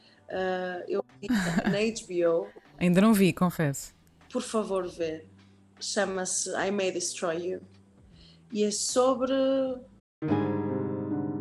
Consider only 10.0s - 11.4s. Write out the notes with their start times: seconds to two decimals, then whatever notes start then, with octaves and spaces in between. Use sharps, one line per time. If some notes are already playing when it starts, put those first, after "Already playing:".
10.22 D#3
10.27 G#2 D3 G3 C4 D#4 G#4
10.69 C3
11.11 D3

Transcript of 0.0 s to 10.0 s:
Uh, eu vi na HBO. Ainda não vi, confesso. Por favor, vê. chama-se I May Destroy You e é sobre,